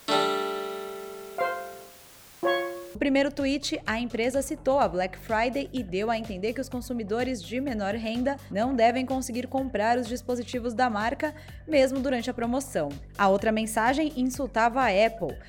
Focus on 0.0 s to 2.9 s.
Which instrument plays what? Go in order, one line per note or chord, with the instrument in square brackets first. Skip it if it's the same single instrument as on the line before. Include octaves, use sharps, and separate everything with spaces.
[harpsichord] G3 A3 [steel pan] D4
[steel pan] C5 F5
F4 C#5 C#6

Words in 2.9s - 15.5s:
primeiro tweet, a empresa citou a Black Friday e deu a entender que os consumidores de menor renda não devem conseguir comprar os dispositivos da marca, mesmo durante a promoção. A outra mensagem insultava a Apple,